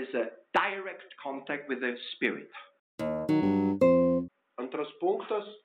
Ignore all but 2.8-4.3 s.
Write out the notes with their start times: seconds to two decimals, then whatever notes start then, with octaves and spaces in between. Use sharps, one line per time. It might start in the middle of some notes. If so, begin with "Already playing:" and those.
2.99 D#2
3.29 D#3 F#3
3.42 G2
3.81 F2 C5